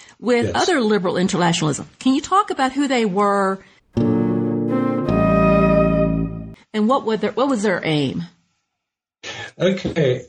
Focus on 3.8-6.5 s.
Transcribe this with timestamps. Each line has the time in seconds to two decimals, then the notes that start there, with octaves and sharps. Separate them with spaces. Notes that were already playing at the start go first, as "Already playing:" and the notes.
3.97 A#2 D3 F#3
4.70 C4
5.09 A1 G3 D#5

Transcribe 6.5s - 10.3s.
and what, were their, what was their aim? Okay.